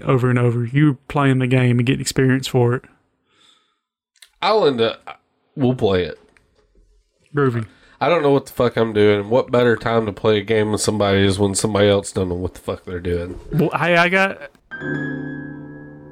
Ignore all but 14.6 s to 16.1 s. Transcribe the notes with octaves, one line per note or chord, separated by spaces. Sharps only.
G6
D2 D3 F3 C4 G#6
G#6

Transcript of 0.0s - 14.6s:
over and over. You're playing the game and getting experience for it. I'll end up. We'll play it. Groovy. I don't know what the fuck I'm doing. What better time to play a game with somebody is when somebody else don't know what the fuck they're doing. Well, hey, I got